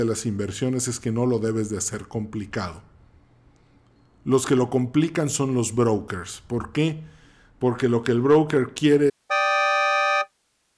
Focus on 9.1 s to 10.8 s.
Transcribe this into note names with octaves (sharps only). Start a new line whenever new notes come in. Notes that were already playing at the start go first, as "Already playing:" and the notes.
D5 G5 D#6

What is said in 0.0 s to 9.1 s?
de las inversiones es que no lo debes de hacer complicado. Los que lo complican son los brokers. ¿Por qué? Porque lo que el broker quiere